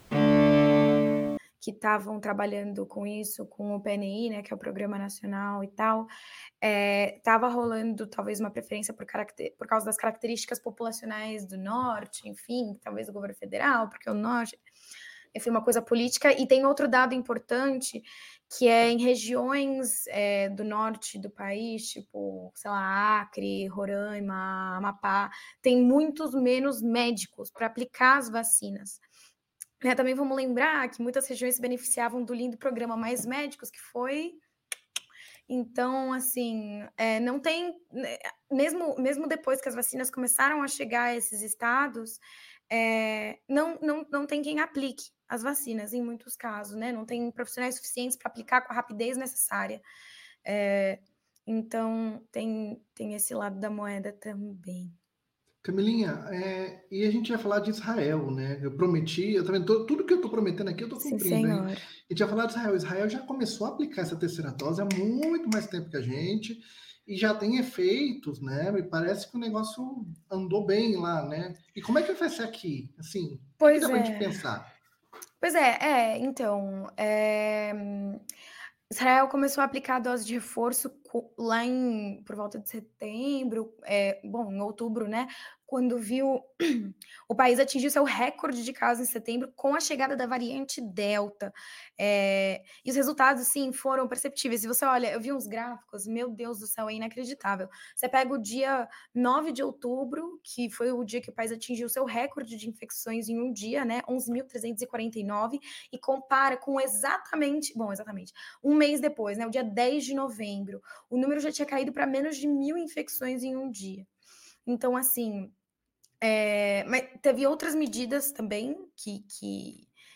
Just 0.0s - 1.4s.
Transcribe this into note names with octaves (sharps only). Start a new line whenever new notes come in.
D3 A3